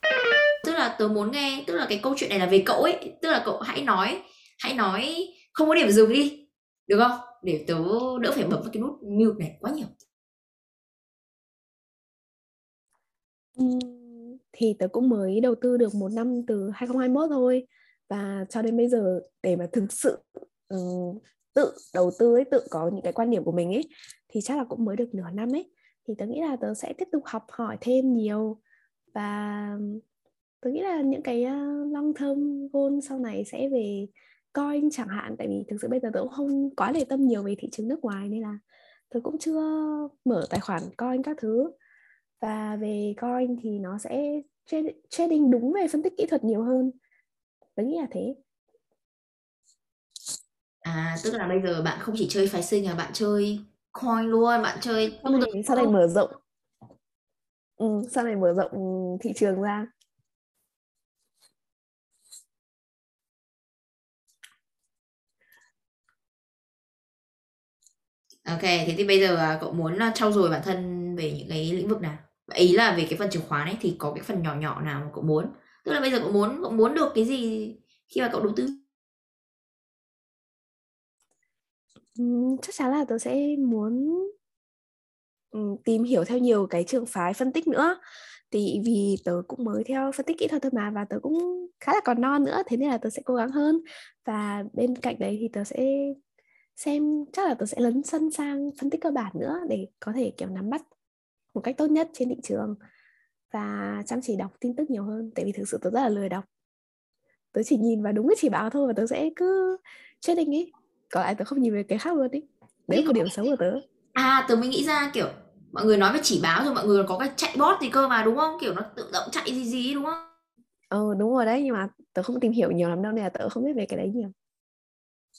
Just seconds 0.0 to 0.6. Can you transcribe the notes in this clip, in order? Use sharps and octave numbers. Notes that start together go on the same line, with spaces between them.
D#5
C5
B4
A#4
D5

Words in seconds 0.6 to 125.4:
Tức là tớ muốn nghe, tức là cái câu chuyện này là về cậu ấy, tức là cậu hãy nói, hãy nói không có điểm dừng đi, được không? Để tớ đỡ phải bấm vào cái nút mute này quá nhiều. thì tớ cũng mới đầu tư được một năm từ 2021 thôi và cho đến bây giờ để mà thực sự uh, tự đầu tư ấy tự có những cái quan điểm của mình ấy thì chắc là cũng mới được nửa năm ấy thì tớ nghĩ là tớ sẽ tiếp tục học hỏi thêm nhiều và tớ nghĩ là những cái ờ, long term goal sau này sẽ về coin chẳng hạn tại vì thực sự bây giờ tớ cũng không quá để tâm nhiều về thị trường nước ngoài nên là tớ cũng chưa mở tài khoản coin các thứ. Và về coin thì nó sẽ trading đúng về phân tích kỹ thuật nhiều hơn. Tớ nghĩ là thế. À, tức là bây giờ bạn không chỉ chơi phái sinh mà bạn chơi coin luôn, bạn chơi sau này, sau này mở rộng. Ừ, sau này mở rộng thị trường ra Ok, thế thì bây giờ à, cậu muốn à, trau dồi bản thân về những cái lĩnh vực nào? Ý là về cái phần chứng khoán ấy thì có cái phần nhỏ nhỏ nào mà cậu muốn? Tức là bây giờ cậu muốn cậu muốn được cái gì khi mà cậu đầu tư? Ừ, chắc chắn là tớ sẽ muốn ừ, tìm hiểu theo nhiều cái trường phái phân tích nữa thì vì tớ cũng mới theo phân tích kỹ thuật thôi mà và tớ cũng khá là còn non nữa thế nên là tớ sẽ cố gắng hơn và bên cạnh đấy thì tớ sẽ xem chắc là tớ sẽ lấn sân sang phân tích cơ bản nữa để có thể kiểu nắm bắt một cách tốt nhất trên thị trường và chăm chỉ đọc tin tức nhiều hơn. Tại vì thực sự tớ rất là lười đọc. Tớ chỉ nhìn vào đúng cái chỉ báo thôi và tớ sẽ cứ trading ý còn lại tớ không nhìn về cái khác luôn ý đấy là một điểm xấu của tớ. À, tớ mới nghĩ ra kiểu mọi người nói về chỉ báo rồi mọi người có cái chạy bot gì cơ mà đúng không? Kiểu nó tự động chạy gì gì đúng không? ờ đúng rồi đấy nhưng mà tớ không tìm hiểu nhiều lắm đâu nên là tớ không biết về cái đấy nhiều